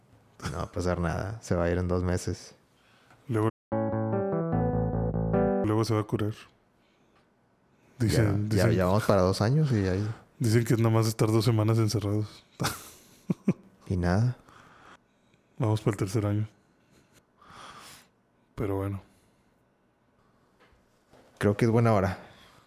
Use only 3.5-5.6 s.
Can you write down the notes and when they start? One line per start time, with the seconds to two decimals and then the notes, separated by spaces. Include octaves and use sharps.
3.72 A2 C#4
3.92 A2
4.13 G3
4.32 E3
4.52 A1 B3
4.73 A1
4.93 A1
5.14 A1
5.33 G3 B3